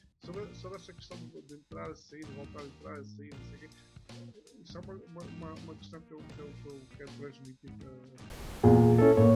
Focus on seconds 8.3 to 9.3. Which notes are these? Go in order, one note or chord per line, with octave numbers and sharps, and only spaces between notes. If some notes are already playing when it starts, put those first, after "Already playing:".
E2 A#2 G#4
C#4 E4 A4
A2 A#3 C#5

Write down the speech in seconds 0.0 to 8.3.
Sobre, sobre essa questão de, entrar a sair, voltar a entrar a sair, não sei o quê, isso é uma, uma, uma, questão que eu, que eu, que eu quero transmitir a,